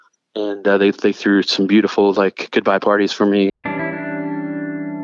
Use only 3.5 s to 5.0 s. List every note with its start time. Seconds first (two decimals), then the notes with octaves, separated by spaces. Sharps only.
3.65 E3 G3 C#4 D4
3.79 E4
3.93 D4